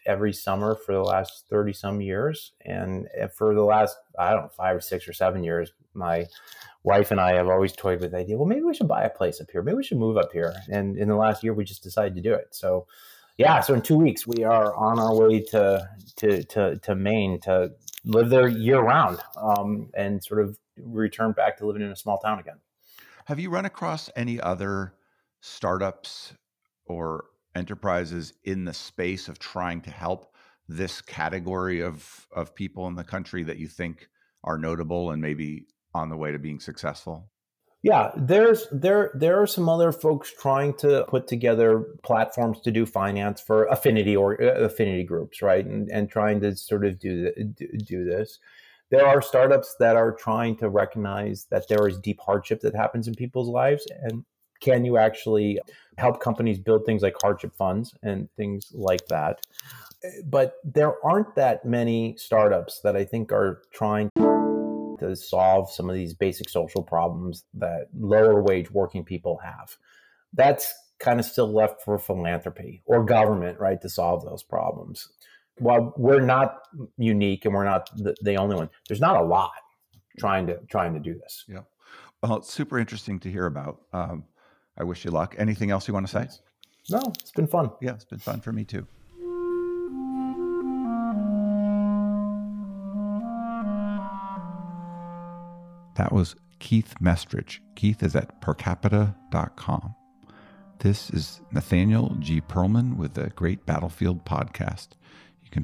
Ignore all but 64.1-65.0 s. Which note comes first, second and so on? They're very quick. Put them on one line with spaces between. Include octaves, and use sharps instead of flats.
E4 A3 D4